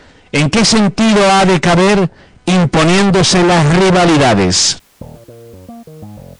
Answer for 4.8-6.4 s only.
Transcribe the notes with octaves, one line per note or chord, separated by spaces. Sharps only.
D#1
A#2
A#2
F#2
A#3
D#3
G#2
F1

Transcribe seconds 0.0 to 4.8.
¿en qué sentido ha de caber imponiéndose las rivalidades.